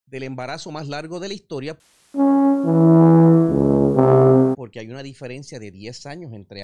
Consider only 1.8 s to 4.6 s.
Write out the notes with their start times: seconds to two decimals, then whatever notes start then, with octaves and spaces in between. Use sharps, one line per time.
2.16 C#4
2.65 E3
3.48 C#2
3.95 C3